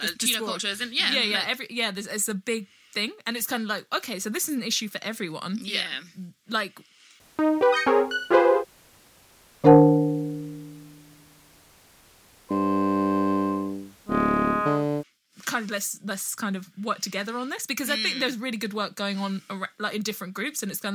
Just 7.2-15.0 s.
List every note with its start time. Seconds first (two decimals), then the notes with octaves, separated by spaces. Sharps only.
7.39 D#4
7.61 G4 B4
7.72 D#6 G6 A#6 C#7
7.86 C4 G#4 A#4 C#5
8.11 F#6
8.30 F4 G4 G#4 B4 C5
9.64 D#3 D4 A#4 C5 F#5 A5
12.51 G2 C5
14.09 D1 G#3
14.65 D3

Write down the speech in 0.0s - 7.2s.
like Latino cultures and yeah, yeah, yeah, like- every yeah. There's it's a big thing, and it's kind of like okay, so this is an issue for everyone. Yeah. Like,